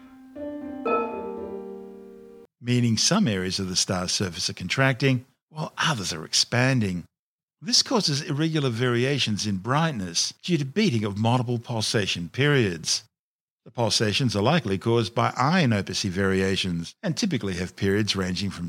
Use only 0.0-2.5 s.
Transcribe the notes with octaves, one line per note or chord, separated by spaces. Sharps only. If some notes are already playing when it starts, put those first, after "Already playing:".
Already playing: C4
D4
C4
A#3 A#4 D#5 A5
G3
G3